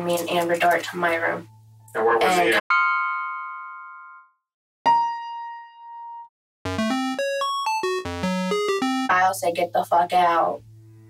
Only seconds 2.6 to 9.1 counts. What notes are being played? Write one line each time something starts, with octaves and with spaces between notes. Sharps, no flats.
C6 D#6 F6 C#7
A#5
F#2
A3
C4
C#5
C#6
A5
F#4
F2
F#3
G#4
G4
C4